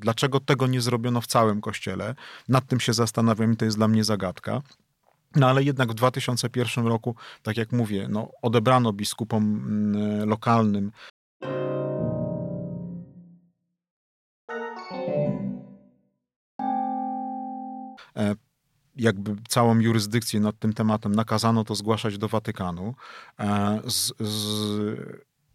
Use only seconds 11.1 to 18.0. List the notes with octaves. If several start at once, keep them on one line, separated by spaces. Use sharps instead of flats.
C#3 G3 B3 D#4 F#4 C5
E2 A#2 F3
A#3 A4 D#5 F#5 A#5
A#5
F#4 A5 C#7
F#3 C4
C#2 D3 E3 F#3
C2 B2 B4
A3 C4 G5 G#5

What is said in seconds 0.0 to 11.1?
Dlaczego tego nie zrobiono w całym Kościele? Nad tym się zastanawiam i to jest dla mnie zagadka. No ale jednak w 2001 roku, tak jak mówię, no, odebrano biskupom mm, lokalnym